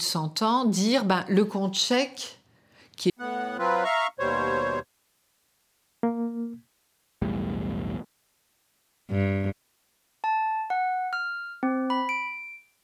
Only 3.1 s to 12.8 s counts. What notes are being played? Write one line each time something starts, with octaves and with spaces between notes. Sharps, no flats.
A2 B3 F#5
F#3 C4 F4 B4
E5 F5 A#5 C#6 F6
D#2 B2 G3 C5 C#5
A#3
B1 E2 A2 G3
G2
A5
F#5
F6
C4
B5
D7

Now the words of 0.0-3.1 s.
de 100 ans, dire ben, le compte chèque qui